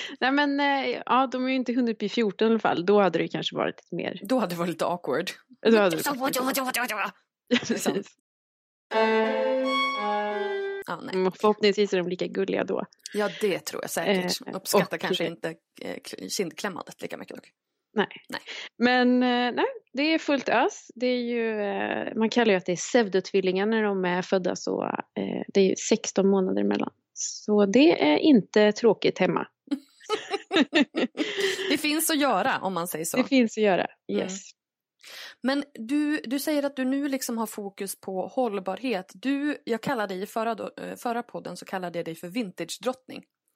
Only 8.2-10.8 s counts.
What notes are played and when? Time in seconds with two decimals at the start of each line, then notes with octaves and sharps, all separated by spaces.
8.91 A3
9.25 C4
9.65 C#6
9.97 G#3
10.32 G4